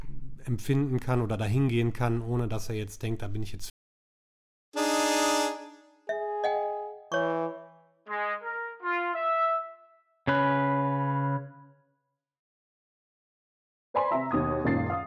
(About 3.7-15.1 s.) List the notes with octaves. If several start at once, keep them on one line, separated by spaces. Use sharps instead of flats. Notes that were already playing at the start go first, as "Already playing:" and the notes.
D4 D#4 G#4
G#4 E5
D#5 F#5 G5
E3 C#5 C#6
G#3
A#4
F4
E5
C#3 C#4 B4
B4 C5 D5 G#5 B5 C6
C3 E5 A#5
D#2 B2 D#6 G#6
F#1 C#2 A#2 D#3 A6 C7
F5 D#6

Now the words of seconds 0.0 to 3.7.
empfinden kann oder dahin gehen kann, ohne dass er jetzt denkt, da bin ich jetzt